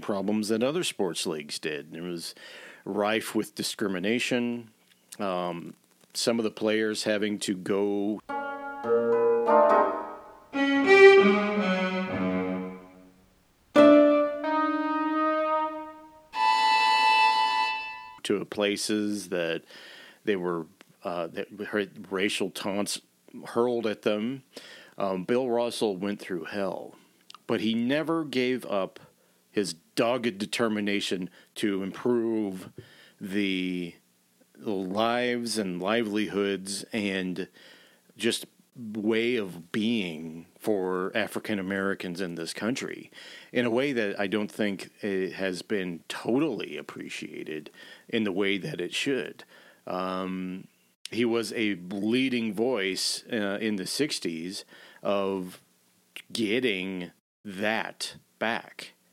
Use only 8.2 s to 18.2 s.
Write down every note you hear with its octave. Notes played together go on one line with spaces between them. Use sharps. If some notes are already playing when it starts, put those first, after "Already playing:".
C#4
A#2
B4
A3 D4 D#4 F4
C3 G#3 D#4 F#4
C#4
G4
G#3
F#3
F#2
D4 D5 E5
D#4
A5 B5